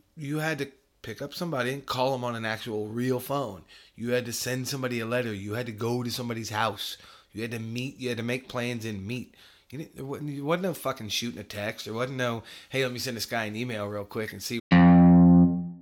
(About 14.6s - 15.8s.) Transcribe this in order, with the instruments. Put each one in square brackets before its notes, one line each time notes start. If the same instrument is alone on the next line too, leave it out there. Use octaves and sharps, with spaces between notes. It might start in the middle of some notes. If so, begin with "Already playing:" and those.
[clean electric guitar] F2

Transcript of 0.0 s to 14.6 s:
you had to pick up somebody and call them on an actual real phone. You had to send somebody a letter. You had to go to somebody's house. You had to meet. You had to make plans and meet. Didn't, there wasn't, there wasn't no fucking shooting a text. There wasn't no, hey, let me send this guy an email real quick and see